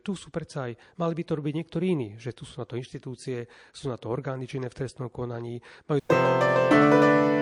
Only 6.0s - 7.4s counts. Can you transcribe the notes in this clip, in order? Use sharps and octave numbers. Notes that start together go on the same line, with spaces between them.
C3 F3 B3 C5
C5
D5
C5
D3 A3 D4 E5
D5
B4
D5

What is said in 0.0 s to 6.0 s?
Že tu sú predsa aj, mali by to robiť niektorí iní. Že tu sú na to inštitúcie, sú na to orgány činné v trestnom konaní, majú